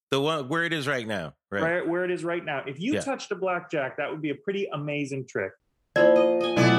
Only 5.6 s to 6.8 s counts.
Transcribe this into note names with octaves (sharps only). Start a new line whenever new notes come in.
F3 A#3 E4 D5
D#5
D#5 G#5
B2 F#3 A3 B3 E4 D5